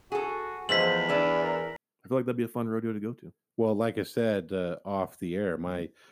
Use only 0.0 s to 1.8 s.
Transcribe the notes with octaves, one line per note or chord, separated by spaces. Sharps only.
F#4 G#4 A4
E2 F3 G#3 A3 C5 B6 F#7
D4 E4 B4 D5
A#4